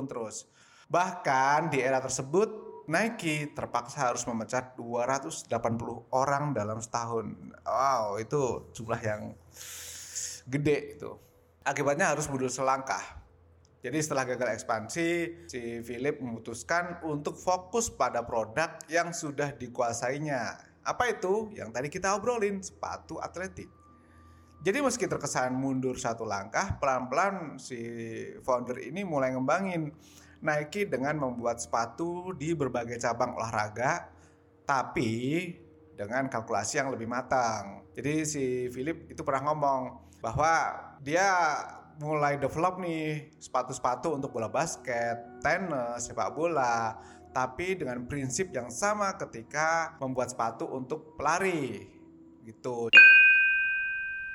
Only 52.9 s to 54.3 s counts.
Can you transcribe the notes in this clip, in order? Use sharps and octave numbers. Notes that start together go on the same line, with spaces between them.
G6 D#7 F7